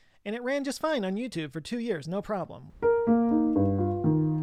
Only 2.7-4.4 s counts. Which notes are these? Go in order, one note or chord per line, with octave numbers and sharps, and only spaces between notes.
A#4
A#3
D#4
G2
F4
D#3